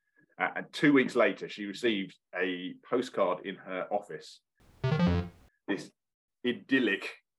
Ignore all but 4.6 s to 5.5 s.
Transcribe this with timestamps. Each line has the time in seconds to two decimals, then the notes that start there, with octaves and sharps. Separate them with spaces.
4.84 C3
4.92 D#3
4.99 F3
5.07 F2